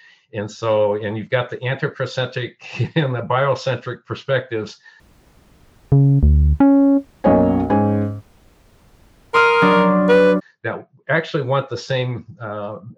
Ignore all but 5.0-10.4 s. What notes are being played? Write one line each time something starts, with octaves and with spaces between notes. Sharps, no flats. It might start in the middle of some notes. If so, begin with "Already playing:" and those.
C#3
D2
C#4
B1 F#2 A#3 C#5 D#5 G#5
G#2 C#4 G#5
A#4 C6 D#6 F6
F#3 D4
B4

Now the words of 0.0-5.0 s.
and so and you've got the anthropocentric and the biocentric perspectives